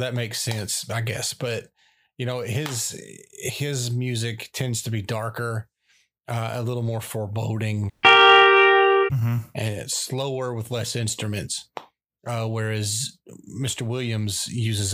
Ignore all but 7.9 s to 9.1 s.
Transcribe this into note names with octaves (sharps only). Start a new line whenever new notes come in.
G4 A#4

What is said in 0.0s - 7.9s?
that makes sense, I guess. But you know, his his music tends to be darker, uh, a little more foreboding,